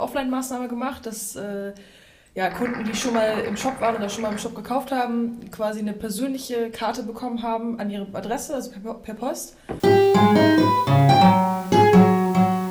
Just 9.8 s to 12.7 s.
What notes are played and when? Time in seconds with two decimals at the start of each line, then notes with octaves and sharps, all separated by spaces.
9.83 G4
10.14 G#3
10.35 D#4
10.58 B4
10.87 C#3
11.09 G5
11.21 F#3
11.72 G#4
11.93 F#3
12.35 F#3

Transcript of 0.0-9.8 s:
Offline-Maßnahme gemacht, dass äh, ja, Kunden, die schon mal im Shop waren oder schon mal im Shop gekauft haben, quasi eine persönliche Karte bekommen haben an ihre Adresse, also per, per Post,